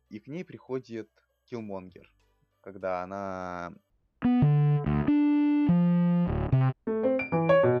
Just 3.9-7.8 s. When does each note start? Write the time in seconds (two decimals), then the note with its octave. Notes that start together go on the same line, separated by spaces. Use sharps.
4.24 B3
4.42 D3
4.86 D2
5.08 D4
5.69 F3
6.27 D1
6.52 C3
6.87 A3
7.03 C4
7.19 D7
7.32 E3
7.49 C#5
7.63 B2